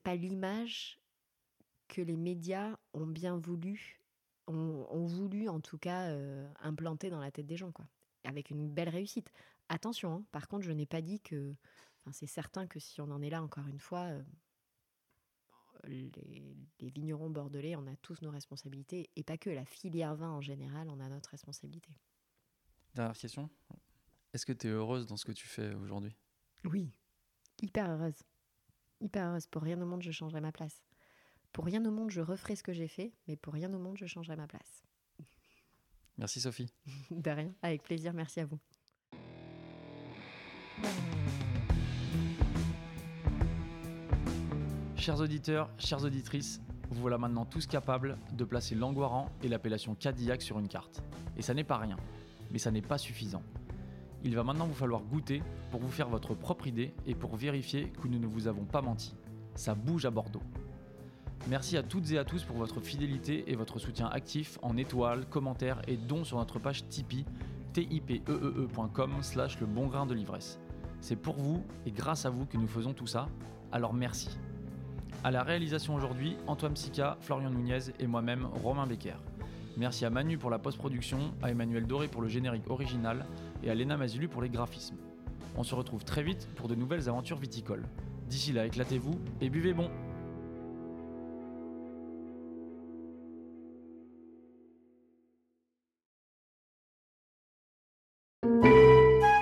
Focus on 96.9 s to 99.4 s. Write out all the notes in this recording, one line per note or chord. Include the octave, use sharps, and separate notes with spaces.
A#3
C2 A4 B5 D7
G#5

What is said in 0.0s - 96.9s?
pas l'image que les médias ont bien voulu, ont, voulu en tout cas euh, implanter dans la tête des gens. Avec une belle réussite. Attention, hein, par contre, je n'ai pas dit que. Enfin, c'est certain que si on en est là encore une fois, euh, les, les vignerons bordelais, on a tous nos responsabilités, et pas que la filière vin en général, on a notre responsabilité. Dernière question. Est-ce que tu es heureuse dans ce que tu fais aujourd'hui? Oui, hyper heureuse. Hyper heureuse. Pour rien au monde, je changerai ma place. Pour rien au monde, je referai ce que j'ai fait, mais pour rien au monde, je changerai ma place. Merci Sophie. De rien, avec plaisir, merci à vous. Chers auditeurs, chères auditrices, vous voilà maintenant tous capables de placer l'Anguaran et l'appellation Cadillac sur une carte. Et ça n'est pas rien, mais ça n'est pas suffisant. Il va maintenant vous falloir goûter pour vous faire votre propre idée et pour vérifier que nous ne vous avons pas menti. Ça bouge à Bordeaux. Merci à toutes et à tous pour votre fidélité et votre soutien actif en étoiles, commentaires et dons sur notre page Tipeee tipeee.com slash le bon grain de l'ivresse. C'est pour vous et grâce à vous que nous faisons tout ça, alors merci. À la réalisation aujourd'hui, Antoine Sica, Florian Nunez et moi-même, Romain Becker. Merci à Manu pour la post-production, à Emmanuel Doré pour le générique original et à Léna Mazulu pour les graphismes. On se retrouve très vite pour de nouvelles aventures viticoles. D'ici là, éclatez-vous et buvez bon